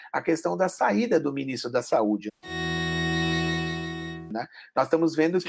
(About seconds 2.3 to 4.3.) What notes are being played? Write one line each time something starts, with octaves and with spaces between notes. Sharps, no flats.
E2 E4 F#4 A#6